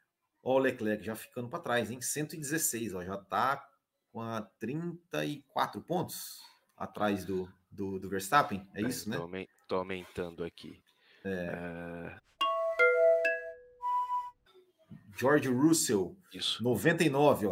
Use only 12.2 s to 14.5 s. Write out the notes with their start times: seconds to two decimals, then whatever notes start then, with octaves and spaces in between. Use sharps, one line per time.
12.41 E5 C#6 F7
12.79 B4 F6 C7
13.24 G6 G#6 E7
13.82 B5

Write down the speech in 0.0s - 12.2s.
Ó, o Leclerc já ficando para trás, em 116, ó, já tá com a 34 pontos atrás do, do, do Verstappen, é, é isso, né? Tô aumentando aqui. É.